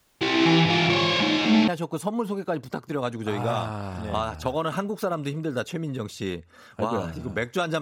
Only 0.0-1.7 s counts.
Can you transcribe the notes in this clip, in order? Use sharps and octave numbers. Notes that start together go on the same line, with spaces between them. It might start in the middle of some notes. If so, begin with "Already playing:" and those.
E4 G4
E3 G#5
G#2 F4
C5 C#5
G#3 D#4
A2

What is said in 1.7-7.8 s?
하셨고 선물 소개까지 부탁드려가지고 저희가 아, 아, 네. 저거는 한국 사람도 힘들다 최민정 씨. 와 아이고야. 이거 맥주 한잔